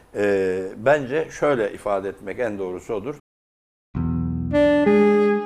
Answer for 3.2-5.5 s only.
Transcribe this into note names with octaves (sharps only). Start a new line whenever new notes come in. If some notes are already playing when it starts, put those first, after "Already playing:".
B1 E2
D4
G#3 G#4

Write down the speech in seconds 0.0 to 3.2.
e, bence şöyle ifade etmek en doğrusu odur.